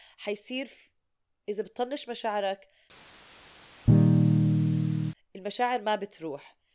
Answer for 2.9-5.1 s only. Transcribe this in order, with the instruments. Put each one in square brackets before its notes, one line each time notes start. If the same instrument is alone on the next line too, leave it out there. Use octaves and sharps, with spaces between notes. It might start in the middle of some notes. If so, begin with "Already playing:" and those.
[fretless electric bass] A#2 D#3 G3